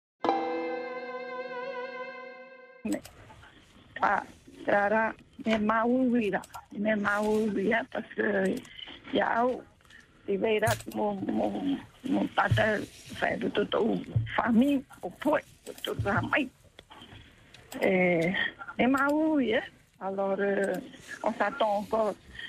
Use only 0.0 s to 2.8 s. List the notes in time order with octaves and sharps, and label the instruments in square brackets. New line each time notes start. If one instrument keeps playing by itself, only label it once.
[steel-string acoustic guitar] B3 [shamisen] E4 G5 [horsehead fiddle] C5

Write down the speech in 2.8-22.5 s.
me a trara me mauira me mauira parce ya te veira mo mo mo tata fai do to fami o poi to to mai eh e mau ye allora on s'attend encore